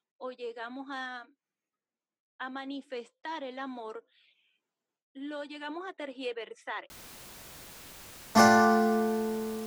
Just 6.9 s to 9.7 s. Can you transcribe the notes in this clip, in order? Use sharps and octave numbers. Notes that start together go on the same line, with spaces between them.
A3 F4 G4 D5 F#5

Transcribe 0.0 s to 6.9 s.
o llegamos a, a manifestar el amor, lo llegamos a tergiversar.